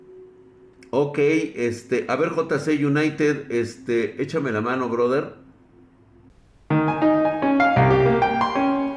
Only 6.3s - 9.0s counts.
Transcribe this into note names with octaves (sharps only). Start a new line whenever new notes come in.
D#3
G#5
D#4
G#5
C#4
F5
C2
G4
A#3
G5
C6
C#4